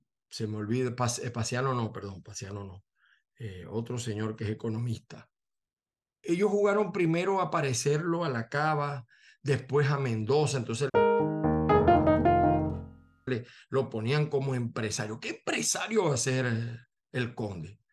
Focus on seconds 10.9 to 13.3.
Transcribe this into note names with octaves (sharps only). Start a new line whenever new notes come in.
G#3 A#4
D#3
D#2
F1 G#4
F4
D#3
D#4
F1
F4
D#3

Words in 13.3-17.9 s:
le, lo ponían como empresario. ¿Qué empresario va a ser el conde?